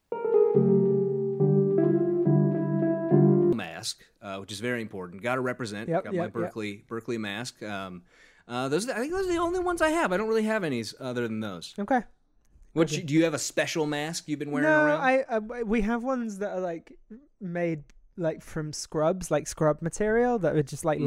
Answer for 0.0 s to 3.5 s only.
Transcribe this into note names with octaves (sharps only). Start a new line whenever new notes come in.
A#4
A4
G#4
C#3 F#3 A3 G4
D3 G3 G4
E4
F4
D3 G3 E4
E4
E4
D3 G3 F4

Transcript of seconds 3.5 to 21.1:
mask, uh, which is very important. Got to represent. Yep, got yep, my yep. Berkeley Berkeley mask. Um, uh, those, are the- I think those are the only ones I have. I don't really have any other than those. Okay. What you, do you have a special mask you've been wearing no, around? I, I we have ones that are like made like from scrubs, like scrub material that were just like Mm-hmm.